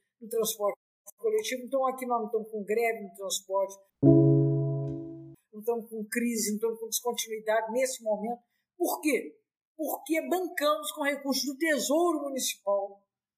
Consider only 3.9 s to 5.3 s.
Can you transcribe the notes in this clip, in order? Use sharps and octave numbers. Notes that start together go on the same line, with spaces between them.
C#3 E4